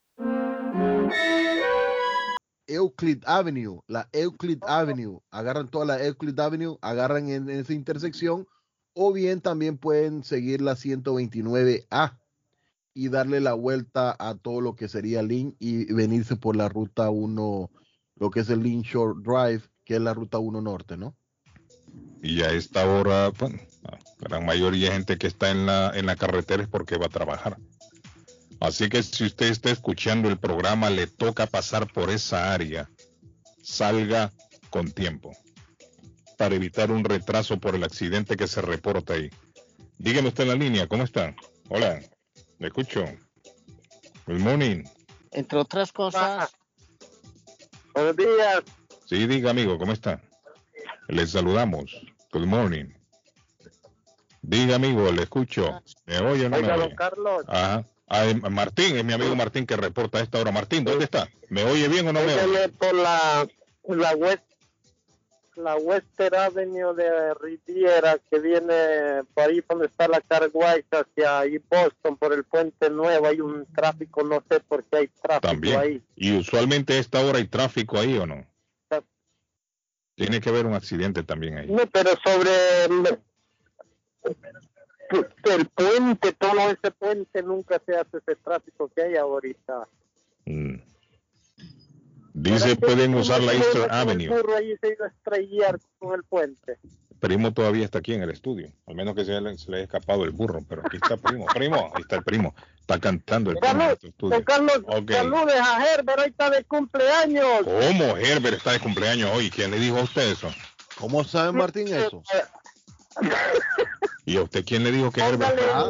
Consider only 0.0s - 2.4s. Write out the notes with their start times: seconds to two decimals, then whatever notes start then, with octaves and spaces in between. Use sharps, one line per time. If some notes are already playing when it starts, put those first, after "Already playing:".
0.20 A#3 C4
0.74 F#3 G#3 C#4 F4
1.11 E4 E5 A6 A#6 C#7
1.61 B4 C#5 G5
1.97 B5 G#6